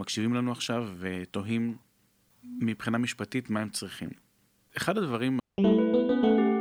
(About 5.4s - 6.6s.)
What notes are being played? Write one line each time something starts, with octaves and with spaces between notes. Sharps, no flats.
G3
A3 E4
B4
B3 B4
B3 C#4
A3 F#5
G4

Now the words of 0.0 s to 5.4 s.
מקשיבים לנו עכשיו ותוהים מבחינה משפטית מה הם צריכים. אחד הדברים